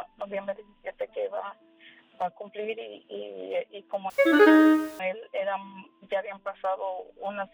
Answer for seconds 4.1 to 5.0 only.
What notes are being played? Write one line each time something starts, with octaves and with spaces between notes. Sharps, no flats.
C#5
E4
D4
G#4
D#4